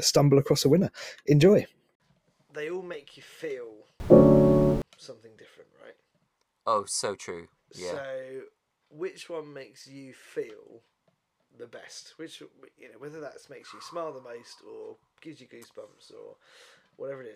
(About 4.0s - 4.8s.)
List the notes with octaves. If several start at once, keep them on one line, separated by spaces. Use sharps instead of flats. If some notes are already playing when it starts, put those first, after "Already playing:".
D3 F#3 A3 C#4 D5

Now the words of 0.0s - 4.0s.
stumble across a winner. Enjoy. They all make you feel